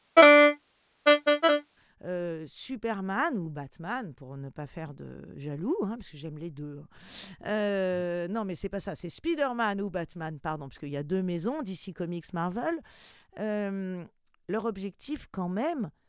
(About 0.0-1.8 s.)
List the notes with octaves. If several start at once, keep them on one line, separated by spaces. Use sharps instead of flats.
E4
D4
D4
D4
E4
D4